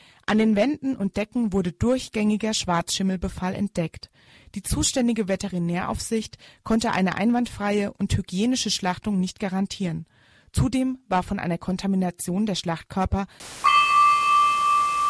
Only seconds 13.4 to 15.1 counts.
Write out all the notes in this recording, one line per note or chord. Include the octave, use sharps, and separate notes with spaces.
C#6 D6 C7 G7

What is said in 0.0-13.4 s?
An den Wänden und Decken wurde durchgängiger Schwarzschimmelbefall entdeckt. Die zuständige Veterinäraufsicht konnte eine einwandfreie und hygienische Schlachtung nicht garantieren Zudem war von einer Kontamination der Schlachtkörper